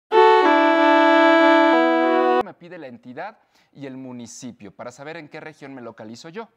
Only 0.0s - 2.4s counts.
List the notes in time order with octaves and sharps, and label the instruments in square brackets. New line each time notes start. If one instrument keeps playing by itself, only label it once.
[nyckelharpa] F#4 [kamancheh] A4
[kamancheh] D4 [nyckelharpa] E4
[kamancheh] D4
D4
B3
[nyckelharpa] F#4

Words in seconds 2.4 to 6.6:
me pide la entidad y el municipio para saber en qué región me localizo yo.